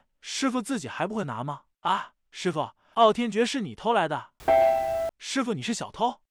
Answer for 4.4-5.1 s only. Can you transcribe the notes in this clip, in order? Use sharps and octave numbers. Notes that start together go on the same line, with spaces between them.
E5 G5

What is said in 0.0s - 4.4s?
师傅自己还不会拿吗？啊，师傅，傲天诀是你偷来的？